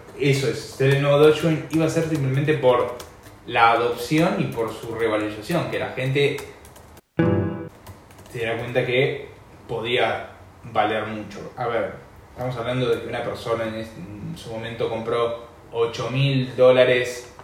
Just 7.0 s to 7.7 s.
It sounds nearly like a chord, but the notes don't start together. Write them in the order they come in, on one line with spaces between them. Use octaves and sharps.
E3 A#2 G2